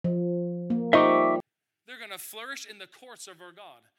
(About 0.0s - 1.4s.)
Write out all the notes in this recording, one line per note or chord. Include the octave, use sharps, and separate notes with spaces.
F3
A#3
G3 C4 D#4 F4 D#5 E5 C#6 D6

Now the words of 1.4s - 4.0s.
They're going to flourish in the courts of our God.